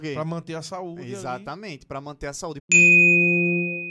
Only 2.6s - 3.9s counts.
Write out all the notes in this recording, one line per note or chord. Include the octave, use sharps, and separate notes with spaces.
F3 D#7